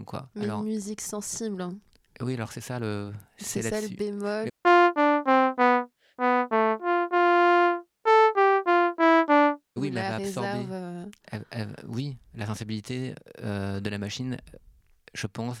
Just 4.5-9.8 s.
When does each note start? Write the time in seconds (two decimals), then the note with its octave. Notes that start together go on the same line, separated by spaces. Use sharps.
4.65 F4
4.97 D4
5.27 C4
5.59 B3
6.20 B3
6.51 A3
6.82 F4
7.13 F4
8.06 A4
8.36 G4
8.67 F4
8.99 E4
9.29 D4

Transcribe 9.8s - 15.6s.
oui, la réserve. euh, elle- elle- oui, la sensibilité euh, de la machine, je pense,